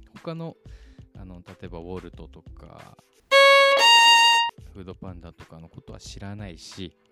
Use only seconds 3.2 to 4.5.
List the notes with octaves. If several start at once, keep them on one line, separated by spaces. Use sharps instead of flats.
C#5
A#5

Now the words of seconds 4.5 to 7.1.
フードパンダとかのことは知らないし、